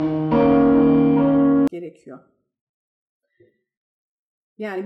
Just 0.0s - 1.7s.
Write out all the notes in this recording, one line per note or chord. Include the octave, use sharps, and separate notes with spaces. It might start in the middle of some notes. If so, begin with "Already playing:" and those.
Already playing: D#3
A#3 C#4
D#3
A#3 C#4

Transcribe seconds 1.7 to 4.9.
gerekiyor. Yani